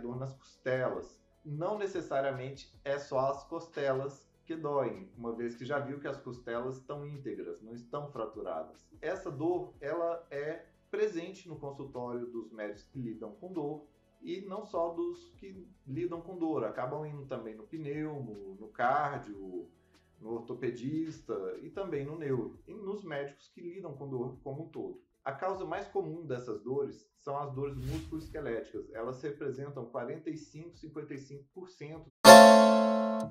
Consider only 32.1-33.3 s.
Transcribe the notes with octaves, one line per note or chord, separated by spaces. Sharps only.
A3 C#4 C5 C#5 F5 A5